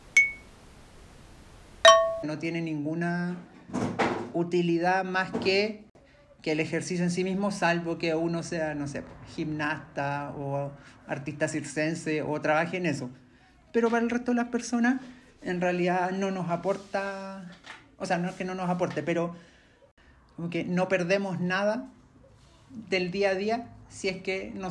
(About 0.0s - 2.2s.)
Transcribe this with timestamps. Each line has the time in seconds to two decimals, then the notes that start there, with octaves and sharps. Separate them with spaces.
0.17 C#7
1.85 E5 C#6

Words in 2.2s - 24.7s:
no tiene ninguna utilidad más que, que el ejercicio en sí mismo, salvo que uno sea, no sé, gimnasta o artista circense o trabaje en eso. Pero para el resto de las personas, en realidad no nos aporta, o sea, no es que no nos aporte, pero como que no perdemos nada del día a día si es que no